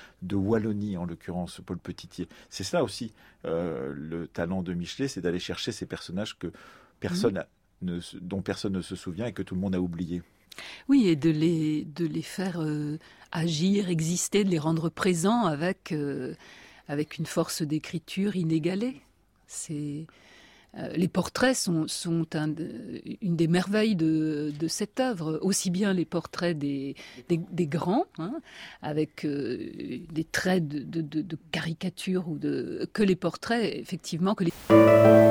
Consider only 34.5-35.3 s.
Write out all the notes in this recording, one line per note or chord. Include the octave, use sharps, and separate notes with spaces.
A2 D5
E5
A3 G5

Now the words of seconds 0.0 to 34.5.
de Wallonie en l'occurrence Paul Petitier. C'est ça aussi euh, le talent de Michelet, c'est d'aller chercher ces personnages que personne ne, dont personne ne se souvient et que tout le monde a oublié. Oui, et de les de les faire euh, agir, exister, de les rendre présents avec avec une force d'écriture inégalée. C'est euh, les portraits sont, sont une des merveilles de, de, cette œuvre, aussi bien les portraits des, des, grands, hein, avec euh, des traits de, de, de, caricature ou que les portraits, effectivement, que les